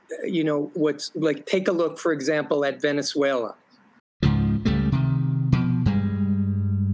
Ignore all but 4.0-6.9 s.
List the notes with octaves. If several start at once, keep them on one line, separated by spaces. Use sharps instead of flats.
C#2 G#2 C#3 F3
C#2 C#3 G3 A3
C3 D#3
B2 F3
G2 G3 G#3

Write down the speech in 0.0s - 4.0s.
you know what's like. Take a look, for example, at Venezuela.